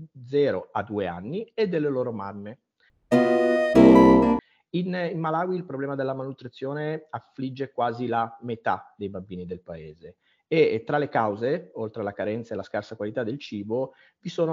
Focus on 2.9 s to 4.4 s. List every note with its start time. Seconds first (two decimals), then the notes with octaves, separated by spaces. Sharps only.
3.12 B3 F4 F#4 D#5
3.75 C2 A#3 E4 A4 A#4
3.95 B5
4.22 A#3 D4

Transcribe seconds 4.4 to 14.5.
In, in, Malawi il problema della malnutrizione affligge quasi la metà dei bambini del paese e tra le cause, oltre alla carenza e alla scarsa qualità del cibo, vi sono